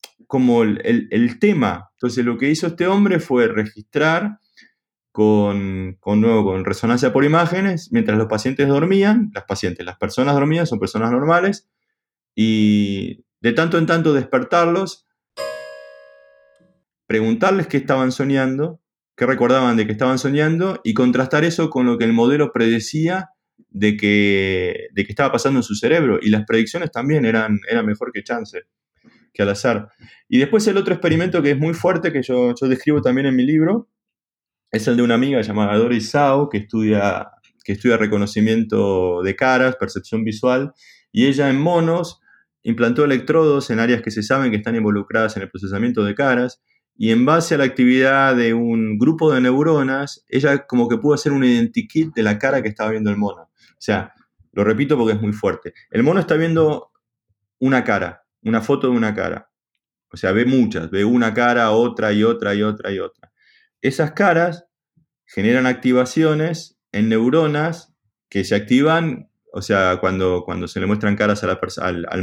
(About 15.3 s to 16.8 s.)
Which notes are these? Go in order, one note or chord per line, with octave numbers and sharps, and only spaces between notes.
B4 C#5 D#5 C6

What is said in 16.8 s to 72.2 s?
preguntarles qué estaban soñando, qué recordaban de que estaban soñando y contrastar eso con lo que el modelo predecía de que, de que estaba pasando en su cerebro. Y las predicciones también eran, eran mejor que chance, al azar. Y después el otro experimento que es muy fuerte, que yo, yo describo también en mi libro, es el de una amiga llamada Doris Sao, que estudia, que estudia reconocimiento de caras, percepción visual, y ella en monos implantó electrodos en áreas que se saben que están involucradas en el procesamiento de caras, y en base a la actividad de un grupo de neuronas, ella como que pudo hacer un identikit de la cara que estaba viendo el mono. O sea, lo repito porque es muy fuerte. El mono está viendo una cara, una foto de una cara. O sea, ve muchas, ve una cara, otra y otra y otra y otra. Esas caras generan activaciones en neuronas que se activan o sea, cuando, cuando se le muestran caras a la al, al